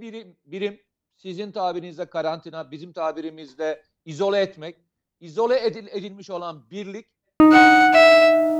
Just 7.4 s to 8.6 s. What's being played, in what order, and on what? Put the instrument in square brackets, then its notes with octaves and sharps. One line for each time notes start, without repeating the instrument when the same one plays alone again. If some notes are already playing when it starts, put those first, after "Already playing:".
Already playing: [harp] D#4
[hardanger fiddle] F#5
E5